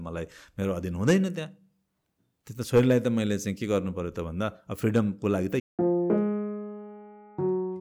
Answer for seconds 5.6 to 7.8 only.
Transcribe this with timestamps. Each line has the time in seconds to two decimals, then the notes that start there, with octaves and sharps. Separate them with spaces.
5.79 F3
6.10 G#3
7.38 F#3